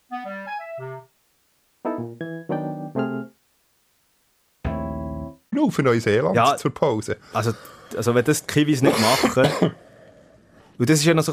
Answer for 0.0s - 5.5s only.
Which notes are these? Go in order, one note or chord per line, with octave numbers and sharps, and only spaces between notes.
B3
G3
G#5
E5
C3
B3 D#4 E4 A4
A#2
E3 G#6
D#3 F#3 B3 D4 D5 G5
C3 A3 C4 G#4 F6
A#1 D#2 A3 C4 E4 C#5